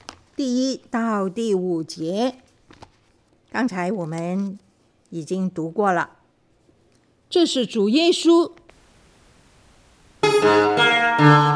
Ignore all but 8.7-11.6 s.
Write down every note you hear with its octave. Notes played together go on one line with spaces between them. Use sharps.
G#4
G#2
A#3
D3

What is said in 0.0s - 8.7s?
第一到第五节，刚才我们已经读过了。这是主耶稣